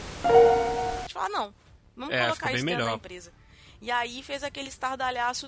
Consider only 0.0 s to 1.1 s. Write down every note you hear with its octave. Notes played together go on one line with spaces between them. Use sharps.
F5
A#4
F#5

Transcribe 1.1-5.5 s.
de falar, não, vamos É, colocar isso dentro da empresa. E aí fez aquele estardalhaço